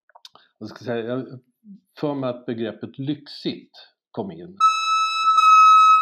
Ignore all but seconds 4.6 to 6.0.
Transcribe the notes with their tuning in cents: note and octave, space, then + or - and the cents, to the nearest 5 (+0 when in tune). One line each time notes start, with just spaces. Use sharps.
E6 -20
E6 -45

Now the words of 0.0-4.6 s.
vad ska jag säga, för mig att begreppet lyxigt kom in.